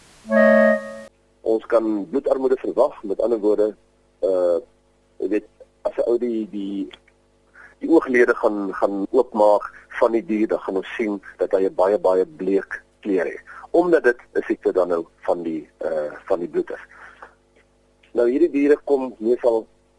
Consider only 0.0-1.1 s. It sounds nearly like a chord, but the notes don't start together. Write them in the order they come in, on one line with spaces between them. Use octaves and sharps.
A3 C#5 D#5